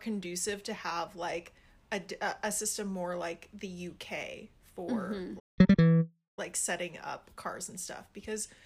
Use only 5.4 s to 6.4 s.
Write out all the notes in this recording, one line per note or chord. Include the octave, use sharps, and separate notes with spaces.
F#3
G3
E3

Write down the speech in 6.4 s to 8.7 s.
like setting up cars and stuff because